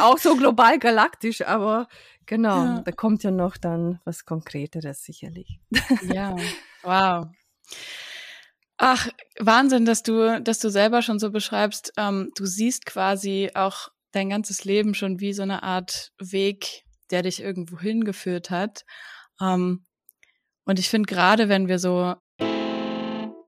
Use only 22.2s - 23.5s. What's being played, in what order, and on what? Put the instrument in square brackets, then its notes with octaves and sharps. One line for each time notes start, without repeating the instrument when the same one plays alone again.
[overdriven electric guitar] A3 G#4 [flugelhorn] C4 [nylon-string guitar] E4 F#4 A4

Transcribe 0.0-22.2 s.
auch so global galaktisch, aber genau, ja. da kommt ja noch dann was Konkreteres sicherlich. ja, wow. Ach, Wahnsinn, dass du, dass du selber schon so beschreibst. Ähm, du siehst quasi auch dein ganzes Leben schon wie so eine Art Weg, der dich irgendwo hingeführt hat. Ähm, und ich finde gerade, wenn wir so